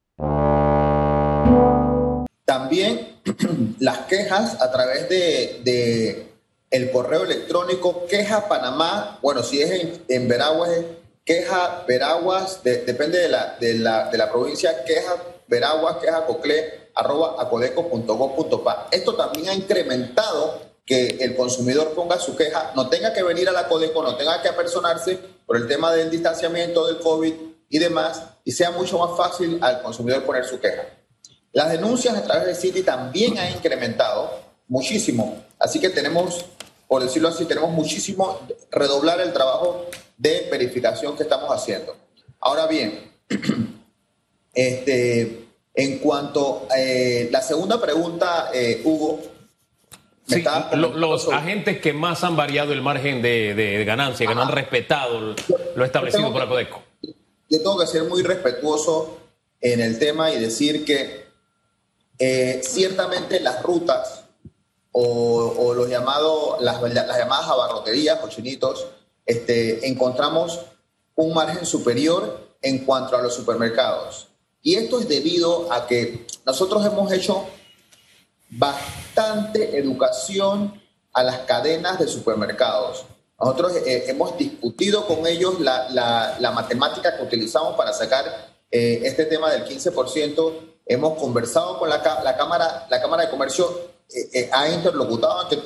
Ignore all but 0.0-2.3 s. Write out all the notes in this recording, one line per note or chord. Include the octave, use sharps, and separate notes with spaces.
D2
B3